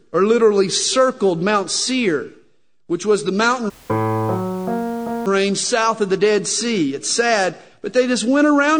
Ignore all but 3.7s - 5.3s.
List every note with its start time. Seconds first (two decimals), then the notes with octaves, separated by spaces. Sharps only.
3.90 A2
4.29 F#3
4.67 A#3
5.06 A#3